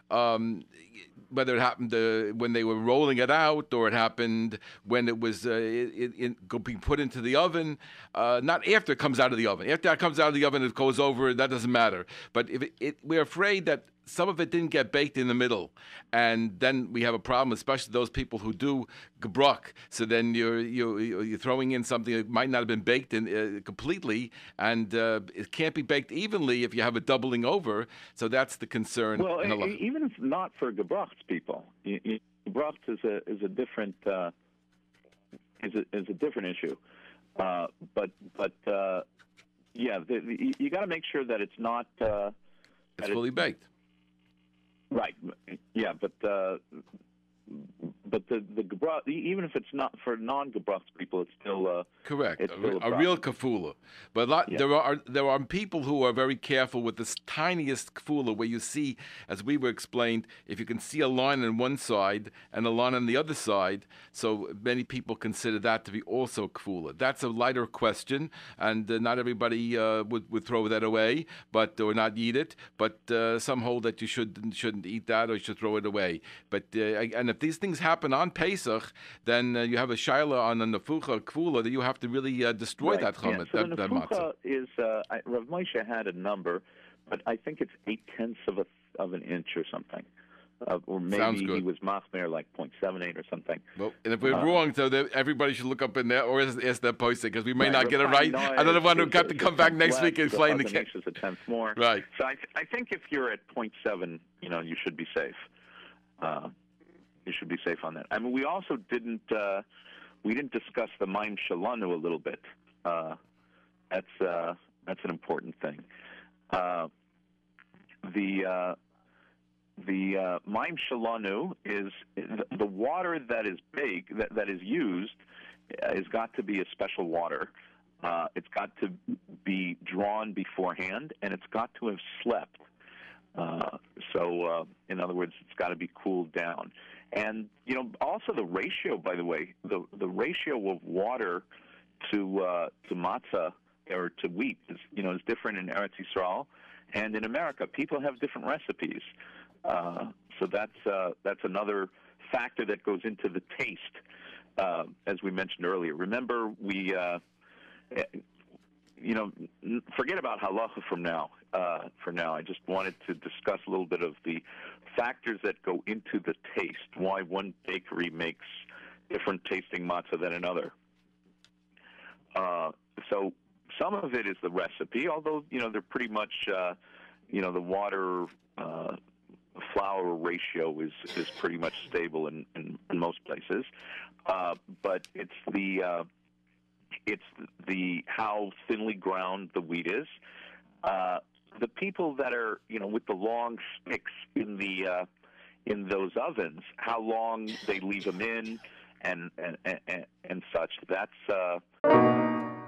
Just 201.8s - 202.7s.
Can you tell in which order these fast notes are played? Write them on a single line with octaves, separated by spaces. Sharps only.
D4 A#3 D#4 B2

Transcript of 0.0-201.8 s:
Um, whether it happened uh, when they were rolling it out or it happened when it was uh, it, it, being put into the oven, uh, not after it comes out of the oven. After it comes out of the oven, it goes over. That doesn't matter. But if it, we're afraid that some of it didn't get baked in the middle, and then we have a problem, especially those people who do gebrok. So then you're you're, you're throwing in something that might not have been baked in uh, completely, and uh, it can't be baked evenly if you have a doubling over. So that's the concern. Well, even if not for gebrochts people, gebrochts is a is a different uh, is a is a different issue. Uh, but but uh, yeah, the, the, you got to make sure that it's not. Uh, it's fully baked. Right. Yeah, but uh, but the the gebrach, even if it's not for non gebrach people, it's still uh, correct. It's still a, a, real kafula, but lot, yeah. there are there are people who are very careful with this tiniest kafula, where you see, as we were explained, if you can see a line on one side and a line on the other side. So many people consider that to be also kafula. That's a lighter question, and uh, not everybody uh, would would throw that away, but or not eat it. But uh, some hold that you should shouldn't eat that or you should throw it away. But uh, and if these things happen happen on Pesach, then uh, you have a shaila on the nefucha kvula that you have to really uh, destroy Right, that yeah. So that, the nefucha is uh, I, Rav Moshe had a number, but I think it's eight tenths of a of an inch or something, uh, or maybe he was machmir like 0.78 or something. Well, and if we're Uh, wrong, so that everybody should look up in there or ask, that post because we may Right, not get it right. Another who is- got to come back next less, week and explain the case. Is a tenth more. Right. So I, I think if you're at 0.7, you know, you should be safe. Uh, you should be safe on that. I mean, we also didn't uh, we didn't discuss the Maim Shalanu a little bit. Uh, that's uh, that's an important thing. Uh, the uh, the uh, Maim Shalanu is the, water that is baked that, that is used uh, has got to be a special water. Uh, it's got to be drawn beforehand, and it's got to have slept. Uh, so, uh, in other words, it's got to be cooled down. And you know, also the ratio. By the way, the the ratio of water to uh, to matzah or to wheat is you know is different in Eretz Yisrael and in America. People have different recipes, uh, so that's uh, that's another factor that goes into the taste, uh, as we mentioned earlier. Remember, we. Uh, you know, forget about halacha from now. Uh, for now, I just wanted to discuss a little bit of the factors that go into the taste. Why one bakery makes different tasting matzah than another. Uh, so some of it is the recipe, although you know they're pretty much, uh, you know, the water uh, flour ratio is is pretty much stable in in, in most places. Uh, but it's the uh, it's the how thinly ground the wheat is. Uh, the people that are, you know, with the long sticks in the uh, in those ovens, how long they leave them in, and and and, and such. That's uh,